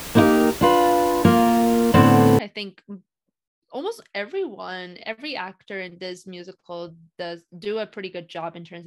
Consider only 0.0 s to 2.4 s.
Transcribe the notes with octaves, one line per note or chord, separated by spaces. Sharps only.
A#3 B3 D#4 E4 G4 A#4
D4 F4 B4
A#3 F4 A#4
A2 D3 B3 C4 D4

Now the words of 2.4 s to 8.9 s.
I think almost everyone, every actor in this musical does do a pretty good job in terms